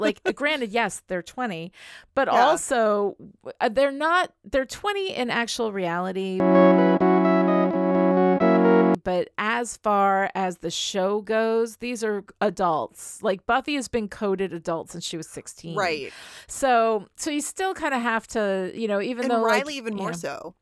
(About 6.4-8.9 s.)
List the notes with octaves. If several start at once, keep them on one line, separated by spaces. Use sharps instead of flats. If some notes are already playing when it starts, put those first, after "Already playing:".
Already playing: F#3 C#4 E4
C#5
B4
F#3 C#4 E4 F#4
E5
D#5
F#3 C#4 E4
E4
F#4
F#3 A#3 C#4 E4 E5
A#4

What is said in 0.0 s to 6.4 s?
Like, granted, yes, they're 20, but yeah. also uh, they're not, they're 20 in actual reality.